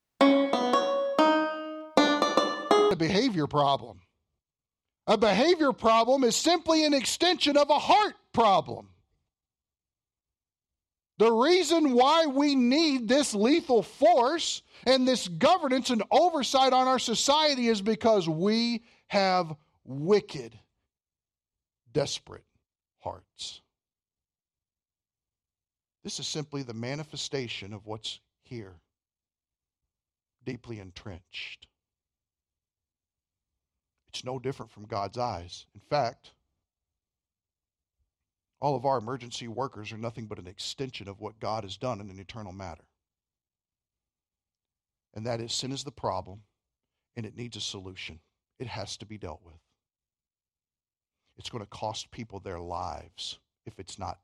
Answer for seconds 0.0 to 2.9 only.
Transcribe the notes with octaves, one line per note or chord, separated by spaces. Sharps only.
C#4
B3
C#5
D#4
D4
D5
D5
G#4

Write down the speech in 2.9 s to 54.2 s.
a behavior problem. A behavior problem is simply an extension of a heart problem. The reason why we need this lethal force and this governance and oversight on our society is because we have wicked, desperate hearts. This is simply the manifestation of what's here, deeply entrenched. It's no different from God's eyes. In fact, all of our emergency workers are nothing but an extension of what God has done in an eternal matter. and that is sin is the problem, and it needs a solution. It has to be dealt with. It's going to cost people their lives if it's not